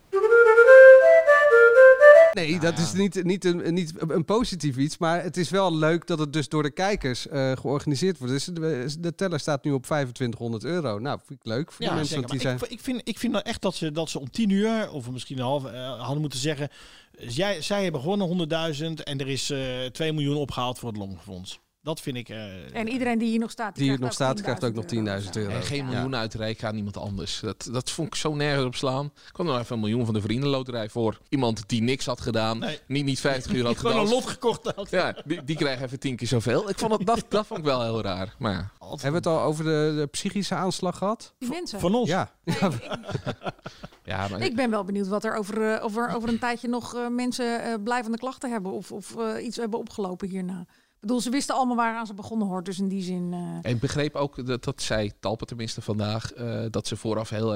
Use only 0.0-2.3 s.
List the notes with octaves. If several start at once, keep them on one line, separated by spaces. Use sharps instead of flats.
G4
A4
A#4
A4
A#4
C5
E5
D5
A#4
C5
D5
E5